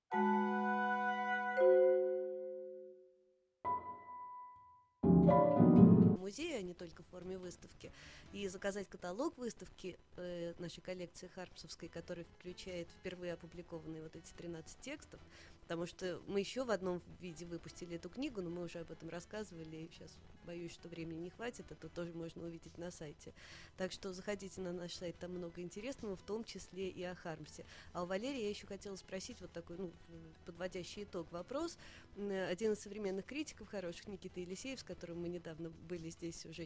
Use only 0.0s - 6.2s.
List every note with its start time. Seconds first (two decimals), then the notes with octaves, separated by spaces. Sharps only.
0.12 G#3 F#4 B4 F#5 A5
1.57 F#4 C5
3.65 B5
5.03 D2 C3 E3 F3
5.27 D4 C#5 D5 F5 B5
5.56 D3 D#3 F3 F#3 A#3 B3
5.77 C2 G#2 B2 F3 G#3 A3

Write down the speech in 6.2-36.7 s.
музея, а не только в форме выставки. И заказать каталог выставки э, нашей коллекции Хармсовской, который включает впервые опубликованные вот эти 13 текстов. Потому что мы еще в одном виде выпустили эту книгу, но мы уже об этом рассказывали, и сейчас боюсь, что времени не хватит, это тоже можно увидеть на сайте. Так что заходите на наш сайт, там много интересного, в том числе и о Хармсе. А у Валерия я еще хотела спросить вот такой, ну, подводящий итог вопрос. Один из современных критиков хороших, Никита Елисеев, с которым мы недавно были здесь уже